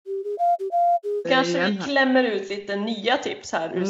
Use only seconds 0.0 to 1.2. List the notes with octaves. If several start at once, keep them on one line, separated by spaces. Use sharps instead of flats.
G4
G#4
F5
G4
F5
G#4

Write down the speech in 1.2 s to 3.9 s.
kanske vi klämmer ut lite nya tips här ur mm.